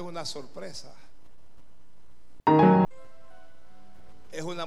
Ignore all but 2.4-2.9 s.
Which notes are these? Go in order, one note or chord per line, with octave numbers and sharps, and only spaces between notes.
D#3 A#5
F#3 G#5